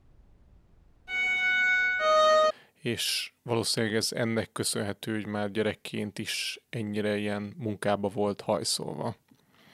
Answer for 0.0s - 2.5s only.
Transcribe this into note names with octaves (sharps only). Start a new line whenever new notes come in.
F#5
D#5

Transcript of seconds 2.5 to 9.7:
és valószínűleg ez ennek köszönhető, hogy már gyerekként is ennyire ilyen munkába volt hajszolva.